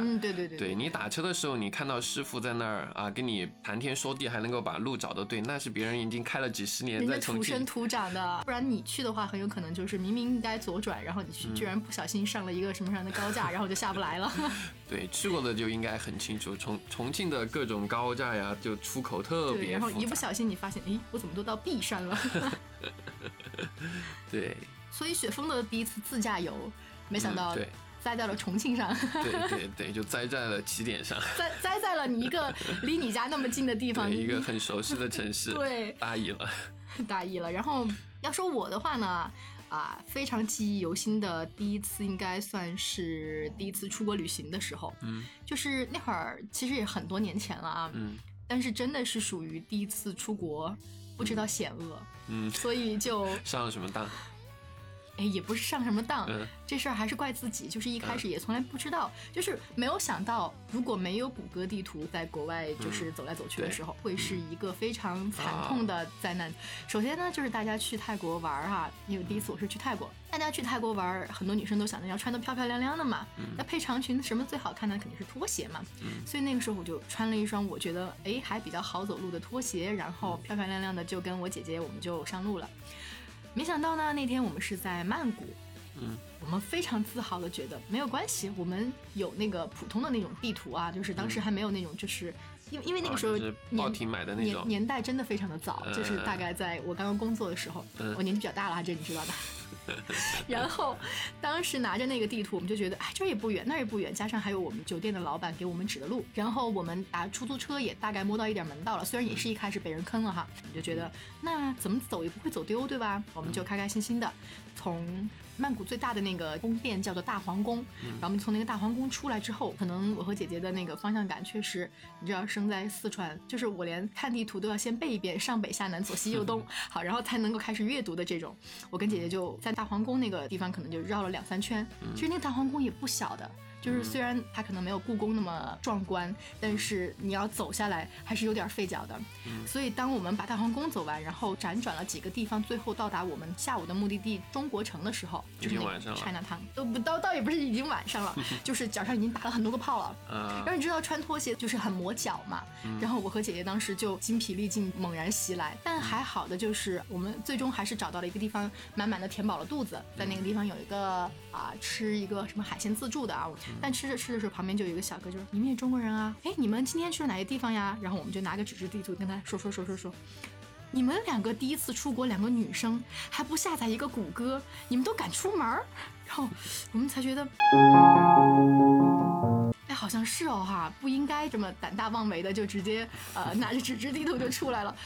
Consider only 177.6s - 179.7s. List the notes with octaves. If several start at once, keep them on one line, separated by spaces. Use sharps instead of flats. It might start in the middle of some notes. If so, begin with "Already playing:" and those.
Already playing: G#5
C#3
F3
F3
C#3
C#3
C#3
F3
F3
A#2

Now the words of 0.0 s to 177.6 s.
嗯，对对对对你打车的时候，你看到师傅在那儿啊，跟你谈天说地，还能够把路找得对，那是别人已经开了几十年在重土生。土长的，不然你去的话，很有可能就是明明应该左转，然后你去嗯居然不小心上了一个什么样的高架，然后就下不来了。对，去过的就应该很清楚，重重庆的各种高架呀，就出口特对，别然后一。不小心你发现，诶，我怎么都到 B 山了？对所以雪峰的第一次自驾游，没想到嗯对栽在了重庆上，对对对，就栽在了起点上。栽栽在了你一个离你家那么近的地方，一个很熟悉的城市，对大意了。大意了。然后要说我的话呢，啊非常记忆犹新的第一次，应该算是第一次出国旅行的时候。嗯就是那会儿其实也很多年前了啊，嗯但是真的是属于第一次出国，不知道险恶，嗯，所以就上了什么当？哎也不是上什么当，嗯。这事儿还是怪自己，就是一开始也从来不知道，就是没有想到，如果没有谷歌地图，在国外就是走来走去的时候，会是一个非常惨痛的灾难。首先呢，就是大家去泰国玩儿哈，因为第一次我是去泰国，大家去泰国玩儿，很多女生都想着要穿得漂漂亮亮的嘛，那配长裙什么最好看的肯定是拖鞋嘛，所以那个时候我就穿了一双我觉得哎还比较好走路的拖鞋，然后漂漂亮亮的就跟我姐姐我们就上路了。没想到呢，那天我们是在曼谷，嗯，我们非常自豪的觉得没有关系，我们有那个普通的那种地图啊，就是当时还没有那种，就是因为因为那个时候啊就是年报亭买的那年种。年代真的非常的早，嗯就是大概在我刚刚工作的时候，嗯。我年纪比较大了，这你知道的。然后当时拿着那个地图，我们就觉得，哎，这儿也不远，那儿也不远，加上还有我们酒店的老板给我们指的路，然后我们打出租车也大概摸到一点门道了，虽然也是一开始被人坑了哈，我们就觉得那怎么走也不会走丢，对吧？我们就开开心心的从曼谷最大的那个宫殿叫做大皇宫，然后我们从那个大皇宫出来之后，可能我和姐姐的那个方向感确实，你知道，生在四川，就是我连看地图都要先背一遍上北下南左西右东，好，然后才能够开始阅读的这种。我跟姐姐就在大皇宫那个地方，可能就绕了两三圈。其实那个大皇宫也不小的。就是虽然它可能没有故宫那么壮观，但是你要走下来还是有点费脚的。所以当我们把大皇宫走完，然后辗转了几个地方，最后到达我们下午的目的地中国城的时候，就是那个已经晚上了 China Town，都不到倒也不是已经晚上 了，就是脚上已经打了很多个泡了。啊然后你知道穿拖鞋就是很磨脚嘛，然后我和姐姐当时就精疲力尽，猛然袭来。但还好的就是我们最终还是找到了一个地方，满满的填饱了肚子。在那个地方有一个啊、吃一个什么海鲜自助的啊，但吃着吃着时候旁边就有一个小哥就说：“你们也中国人啊？哎，你们今天去了哪些地方呀？”然后我们就拿个纸质地图跟他说说说说说。你们两个第一次出国，两个女生还不下载一个谷歌，你们都敢出门儿？然后我们才觉得，